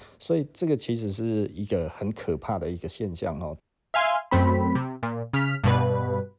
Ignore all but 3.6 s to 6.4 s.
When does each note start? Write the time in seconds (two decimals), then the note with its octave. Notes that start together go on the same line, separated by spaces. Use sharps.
3.94 E5 F5 G#5 C6
4.31 F#2 A3 C4 B5
4.75 C3
5.03 A#2
5.33 C#3 F6 B6
5.64 G2 B2 B4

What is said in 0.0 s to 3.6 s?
所以这个其实是一个很可怕的一个现象哦。